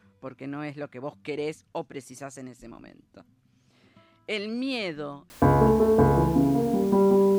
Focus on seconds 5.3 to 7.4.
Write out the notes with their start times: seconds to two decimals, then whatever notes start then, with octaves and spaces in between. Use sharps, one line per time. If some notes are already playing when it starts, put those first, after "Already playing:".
5.42 C#2
5.61 A3
5.80 A3
5.98 C#2
6.17 E3
6.36 C#3
6.55 A#3
6.73 G3
6.92 G3
7.11 G3